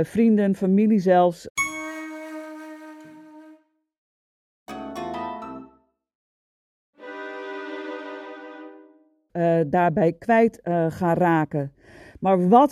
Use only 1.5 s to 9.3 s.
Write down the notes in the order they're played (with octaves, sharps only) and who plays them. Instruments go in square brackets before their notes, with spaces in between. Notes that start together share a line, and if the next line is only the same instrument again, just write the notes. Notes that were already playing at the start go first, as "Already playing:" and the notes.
[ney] D#4 [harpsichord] C#6
[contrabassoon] C#2 [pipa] F#3 D#4 F#5 [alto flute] A3
[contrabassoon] E2 [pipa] F4 F#4
[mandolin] D#5 A5 B5
[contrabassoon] C2 [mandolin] E6
[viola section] D4 D#4 G4 B4